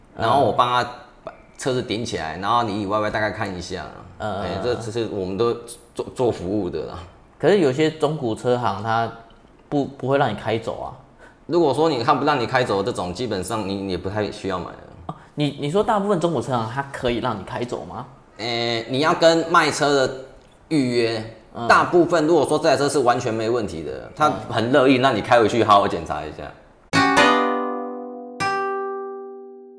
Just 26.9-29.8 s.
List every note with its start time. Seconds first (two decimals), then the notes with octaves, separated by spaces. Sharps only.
26.93 C#4 F#4 G4
27.17 B3 D4 F4 D5 D#5
28.40 G4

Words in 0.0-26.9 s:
然后我嗯帮他把车子顶起来，然后里里外外大概看一下。嗯哎，这这是我们都做做服务的啦。可是有些中古车行他不不会让你开走啊。如果说你看不让你开走这种，基本上你你也不太需要买了。哦你你说大部分中古车行它可以让你开走吗？诶、你要跟卖车的预约，嗯大部分如果说这台车是完全没问题的，他很乐意那你开回去好好检查一下。